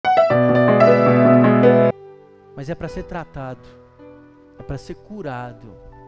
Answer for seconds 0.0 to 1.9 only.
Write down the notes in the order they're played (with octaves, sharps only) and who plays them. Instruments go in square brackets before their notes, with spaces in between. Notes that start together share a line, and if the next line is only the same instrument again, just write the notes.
[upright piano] F#5
E5
B2 D5
B2
D5
G#3
E5
B3
B2
B2
G#3
B3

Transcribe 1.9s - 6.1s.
mas é para ser tratado, é para ser curado.